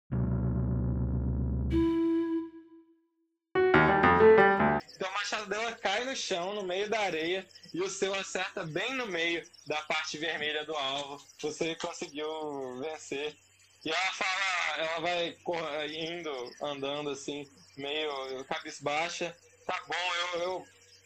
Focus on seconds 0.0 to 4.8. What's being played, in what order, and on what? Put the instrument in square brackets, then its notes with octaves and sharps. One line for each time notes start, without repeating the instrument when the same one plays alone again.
[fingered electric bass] C#2 B2 F#3
[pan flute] E4
[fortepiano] F#4
D#2
G3
F2
A3
G3
D2